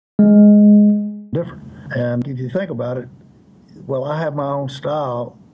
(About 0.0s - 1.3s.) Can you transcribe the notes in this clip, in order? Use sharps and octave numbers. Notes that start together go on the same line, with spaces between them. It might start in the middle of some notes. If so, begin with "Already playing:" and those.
G#3